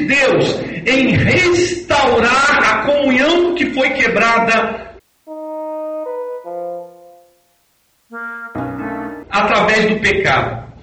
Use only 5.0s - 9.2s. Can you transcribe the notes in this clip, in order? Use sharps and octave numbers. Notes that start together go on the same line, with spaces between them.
D#4
B4
F3
A#3
B1 C#4 A#4 B4
A3 D4 D#4 A#4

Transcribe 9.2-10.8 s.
através do pecado.